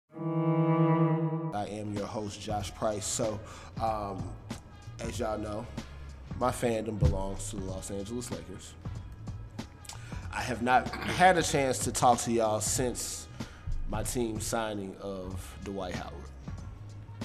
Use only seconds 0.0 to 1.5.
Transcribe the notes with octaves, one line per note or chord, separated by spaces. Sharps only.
D#3 E3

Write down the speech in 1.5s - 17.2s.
I am your host, Josh Price. So, um, as y'all know, my fandom belongs to the Los Angeles Lakers. I have not had a chance to talk to y'all since my team signing of Dwight Howard.